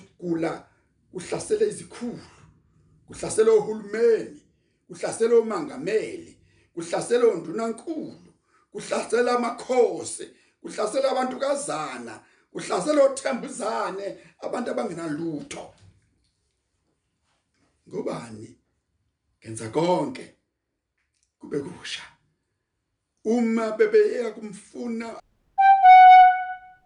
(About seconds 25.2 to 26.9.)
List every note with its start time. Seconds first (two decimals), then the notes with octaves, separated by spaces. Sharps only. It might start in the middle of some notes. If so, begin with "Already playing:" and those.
25.58 G5
25.83 F#5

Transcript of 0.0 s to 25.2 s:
ukugula kuhlasela izikhulu kuhlasela ohulumeni kuhlasela omangameli kuhlasela ondunankulu kuhlasela amakhosi kuhlasela abantu kazana. Uhlasela othembuzane abantu abangenalutho. Ngobani ngenza konke. Kube kusha. Uma bebeya kumfuna